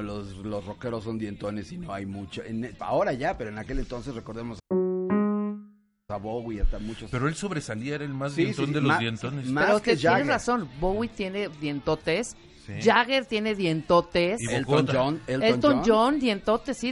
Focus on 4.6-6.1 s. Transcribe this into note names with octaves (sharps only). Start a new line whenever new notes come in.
F#3
G#3